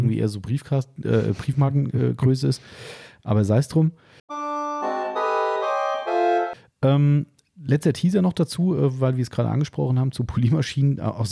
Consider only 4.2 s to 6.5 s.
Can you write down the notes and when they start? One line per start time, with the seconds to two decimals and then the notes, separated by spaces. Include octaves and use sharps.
4.30 D4 D6
4.82 G#3 C4 F#4 A5
5.15 G4 A4 B4 D#5 G#5 D#6
5.62 C#5 D#5 G5 G#5 C6 D6
6.06 F4 A4 C5 E5 G#5